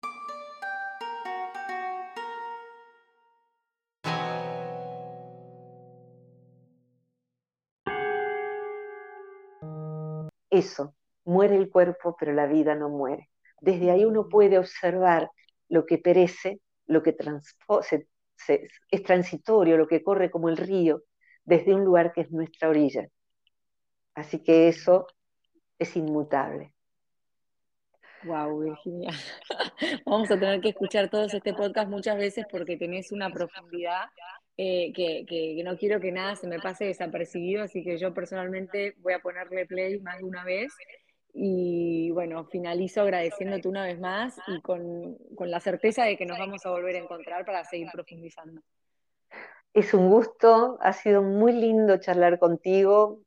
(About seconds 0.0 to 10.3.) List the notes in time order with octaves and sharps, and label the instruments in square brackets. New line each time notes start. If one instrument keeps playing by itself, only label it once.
[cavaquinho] D6
D5
G5
A#4
F#4
G4
F#4
A#4
[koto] B2 E3 F#3 C4 D#5 G#5
[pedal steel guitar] G4 G#4 F#5
[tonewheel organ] D#3